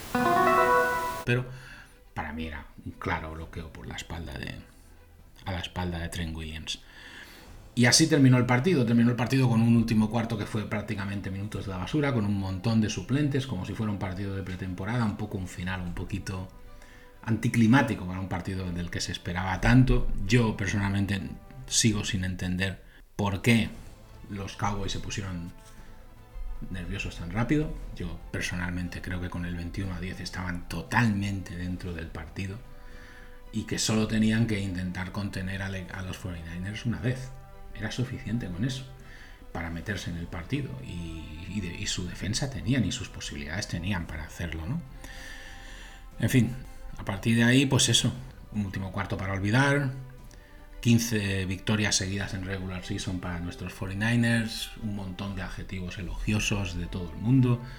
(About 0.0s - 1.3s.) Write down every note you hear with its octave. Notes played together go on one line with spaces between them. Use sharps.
B3
F4
F#4
E5
B4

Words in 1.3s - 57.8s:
pero para mí era un claro bloqueo por la espalda de a la espalda de Trent Williams. Y así terminó el partido, terminó el partido con un último cuarto que fue prácticamente minutos de la basura, con un montón de suplentes, como si fuera un partido de pretemporada, un poco un final un poquito anticlimático para un partido del que se esperaba tanto. Yo personalmente sigo sin entender por qué los Cowboys se pusieron nerviosos tan rápido. Yo personalmente creo que con el 21 a 10 estaban totalmente dentro del partido y que solo tenían que intentar contener a, los 49ers una vez. Era suficiente con eso. para meterse en el partido y, y, su defensa tenían y sus posibilidades tenían para hacerlo, ¿no? En fin, a partir de ahí, pues eso, un último cuarto para olvidar, 15 victorias seguidas en regular season para nuestros 49ers, un montón de adjetivos elogiosos de todo el mundo,